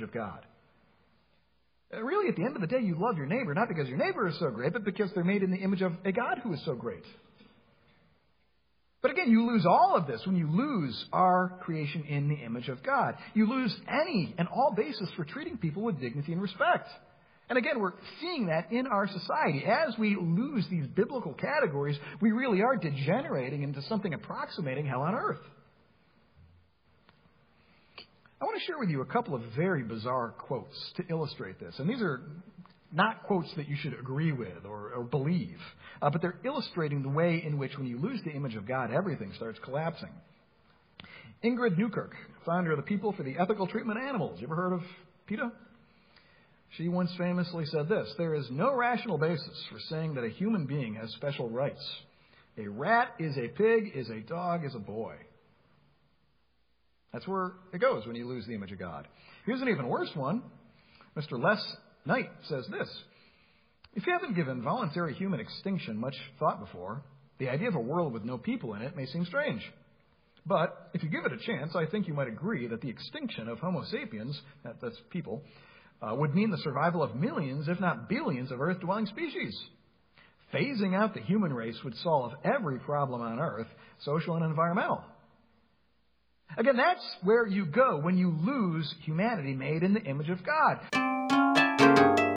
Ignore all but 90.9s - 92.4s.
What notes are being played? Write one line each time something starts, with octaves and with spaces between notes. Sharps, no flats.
C4 D5
C#4 F4
E4 D5 E5 G#5 A5
C#3 A3 A#3 F4 G4 C5
G2 G#4 C#5
E5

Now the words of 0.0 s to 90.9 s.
of God. Uh, really, at the end of the day, you love your neighbor, not because your neighbor is so great, but because they're made in the image of a God who is so great. But again, you lose all of this when you lose our creation in the image of God. You lose any and all basis for treating people with dignity and respect. And again, we're seeing that in our society. As we lose these biblical categories, we really are degenerating into something approximating hell on earth. I want to share with you a couple of very bizarre quotes to illustrate this. And these are not quotes that you should agree with or, or believe, uh, but they're illustrating the way in which, when you lose the image of God, everything starts collapsing. Ingrid Newkirk, founder of the People for the Ethical Treatment of Animals. You ever heard of PETA? She once famously said this There is no rational basis for saying that a human being has special rights. A rat is a pig, is a dog, is a boy. That's where it goes when you lose the image of God. Here's an even worse one. Mr. Les Knight says this If you haven't given voluntary human extinction much thought before, the idea of a world with no people in it may seem strange. But if you give it a chance, I think you might agree that the extinction of Homo sapiens, that's people, uh, would mean the survival of millions, if not billions, of Earth dwelling species. phasing out the human race would solve every problem on earth, social and environmental. Again, that's where you go when you lose humanity made in the image of God.